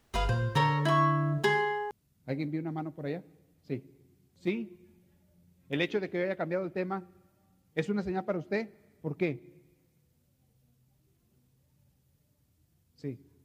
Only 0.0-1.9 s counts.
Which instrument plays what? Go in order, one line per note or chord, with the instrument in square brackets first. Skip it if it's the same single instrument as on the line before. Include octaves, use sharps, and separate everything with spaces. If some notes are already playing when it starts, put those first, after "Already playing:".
[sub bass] G1 [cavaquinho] G#4 B4 F5
[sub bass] A#2 [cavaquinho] C5
[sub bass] D3 [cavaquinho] A4 A#4 C#5
[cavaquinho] E4 C#6
G#4 C6